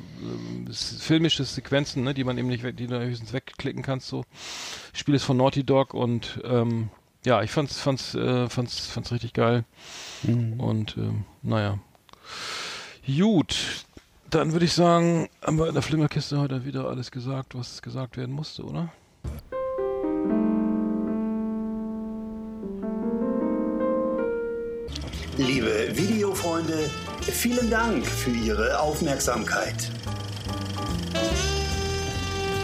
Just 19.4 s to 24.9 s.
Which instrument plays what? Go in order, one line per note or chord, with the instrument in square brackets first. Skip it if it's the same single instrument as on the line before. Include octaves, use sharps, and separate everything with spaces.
[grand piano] C5
G4
D#4
G3
A3
A3
G3
A3
A#3
C4
D#4
C5
A#4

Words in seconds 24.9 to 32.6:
Liebe Videofreunde, vielen Dank für Ihre Aufmerksamkeit.